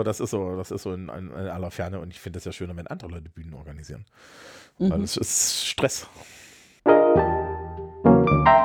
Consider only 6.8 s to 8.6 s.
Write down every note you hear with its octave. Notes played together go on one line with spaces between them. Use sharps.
D4 F4 G#4 A#4 D#5
E2 G4 A5
E2 C#3 E3 F#3 A#3 C#4
D2 D6
E5 G5 A#5 C6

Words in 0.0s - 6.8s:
das ist so, das ist so in, in aller Ferne und ich finde es ja schöner, wenn andere Leute Bühnen organisieren. Mhm. Weil es ist Stress.